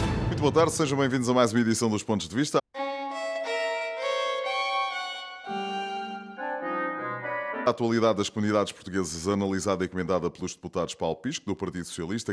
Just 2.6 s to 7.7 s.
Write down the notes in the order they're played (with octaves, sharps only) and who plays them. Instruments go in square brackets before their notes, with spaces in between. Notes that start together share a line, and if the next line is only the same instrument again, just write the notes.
[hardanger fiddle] C#4
E5
A#4 E5
C5 C#5
G5 C#6
F#5
[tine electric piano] G3 A3 G4 [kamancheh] G5 F6
[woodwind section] C4 D4 D5 F#5 G#5 A5
F3 G3 C#4 D#4
B2 G#3
D4 C#5 D#5 F#5 B5
A3 A#3 C4 G4 A4 A#4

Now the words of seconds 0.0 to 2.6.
Muito boa tarde, sejam bem-vindos a mais uma edição dos Pontos de Vista.